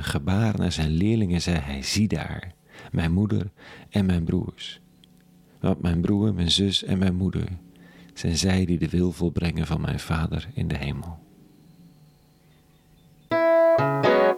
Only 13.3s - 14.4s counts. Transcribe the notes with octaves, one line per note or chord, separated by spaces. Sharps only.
E4
C#3
F#3 G#3 B3 C#4 A4 C#5